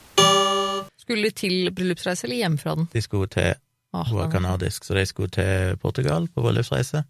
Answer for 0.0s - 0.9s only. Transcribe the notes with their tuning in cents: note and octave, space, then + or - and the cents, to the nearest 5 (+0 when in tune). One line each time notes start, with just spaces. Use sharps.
G3 +20 G4 +0 D5 -30